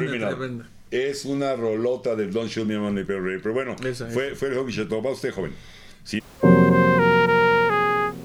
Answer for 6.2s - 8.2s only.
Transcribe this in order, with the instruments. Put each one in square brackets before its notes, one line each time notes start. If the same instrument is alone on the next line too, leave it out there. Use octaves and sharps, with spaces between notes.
[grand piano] F2 C3 F#3 A#3 [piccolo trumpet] C5
[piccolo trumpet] C5
A#4
A#4
G#4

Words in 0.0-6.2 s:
Criminal. Es una rolota del Don't Shoot Me I'm Only Pero Pero bueno, fue, fue el Hobby Chateau. Va usted, joven. Si